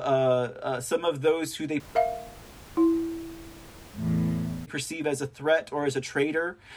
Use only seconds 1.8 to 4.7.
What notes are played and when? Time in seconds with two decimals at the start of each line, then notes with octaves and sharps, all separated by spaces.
1.95 A#4 E5 F5
2.77 E4
3.96 E2 A2